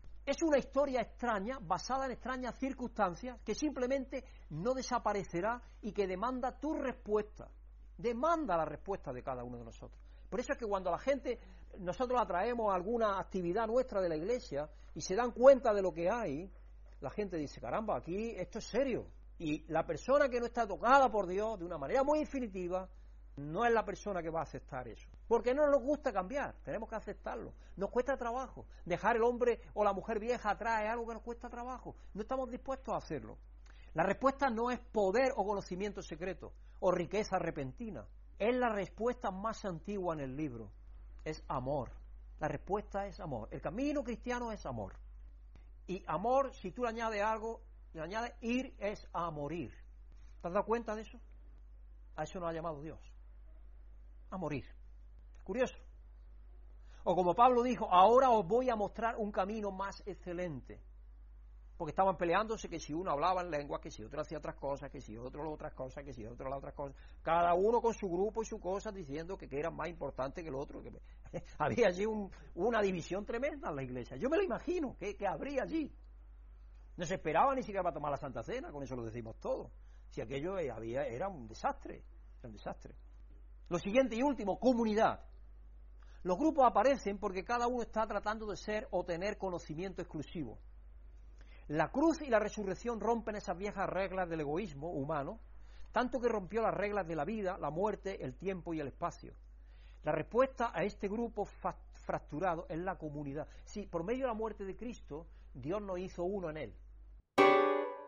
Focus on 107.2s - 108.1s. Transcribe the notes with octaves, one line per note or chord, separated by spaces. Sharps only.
D4 G4 G#4 B4 C#5